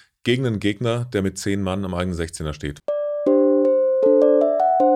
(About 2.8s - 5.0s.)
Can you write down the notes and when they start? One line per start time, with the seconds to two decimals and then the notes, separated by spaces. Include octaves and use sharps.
2.88 D5
3.26 D4 G4 C5
3.65 C5
4.03 D4 A4 C5
4.22 D5
4.41 E5
4.60 F#5
4.80 D4 C5